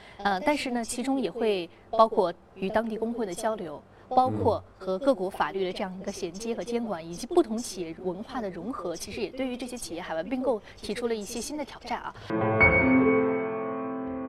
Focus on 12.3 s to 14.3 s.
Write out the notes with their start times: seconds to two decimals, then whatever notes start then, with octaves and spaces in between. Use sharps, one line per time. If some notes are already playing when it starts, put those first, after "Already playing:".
Already playing: A2 F3
12.41 A2
12.60 F3 C#7
12.81 C3
13.00 A3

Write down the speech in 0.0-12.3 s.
呃，但是呢，其中也会包括与当地工会的交流，包括和各国法律的这样一个衔接和监管，以及不同企业文化的融合，其实也对于这些企业海外并购提出了一些新的挑战啊。